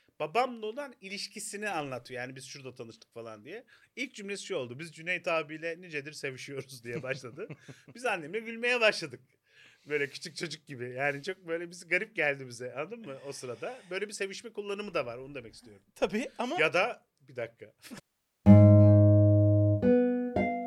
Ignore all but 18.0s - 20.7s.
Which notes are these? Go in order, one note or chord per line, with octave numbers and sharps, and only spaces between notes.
G#2
B3
F5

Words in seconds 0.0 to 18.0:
babamla olan ilişkisini anlatıyor. Yani biz şurada tanıştık falan diye. İlk cümlesi şu oldu. Biz Cüneyt abiyle nicedir sevişiyoruz diye başladı. biz annemle gülmeye başladık. Böyle küçük çocuk gibi. Yani çok böyle biz garip geldi bize. Anladın mı o sırada? Böyle bir sevişme kullanımı da var. Onu demek istiyorum. tabii ama Ya da bir dakika.